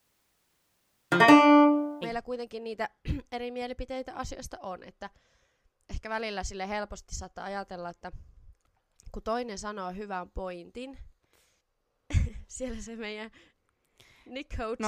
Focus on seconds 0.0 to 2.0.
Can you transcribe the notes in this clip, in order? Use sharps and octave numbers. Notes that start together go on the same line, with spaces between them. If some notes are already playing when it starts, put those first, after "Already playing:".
F3
A#3
D4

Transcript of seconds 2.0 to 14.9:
meillä kuitenkin niitä eri mielipiteitä asiasta on, että ehkä välillä sille helposti saattaa ajatella, että kun toinen sanoo hyvän pointin, siellä se meidän nicotine.